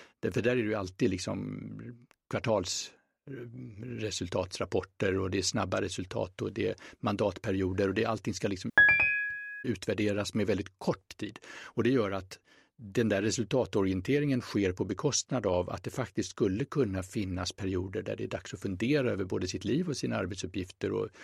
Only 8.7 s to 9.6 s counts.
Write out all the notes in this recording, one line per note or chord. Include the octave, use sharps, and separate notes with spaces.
G#6
D7
D#7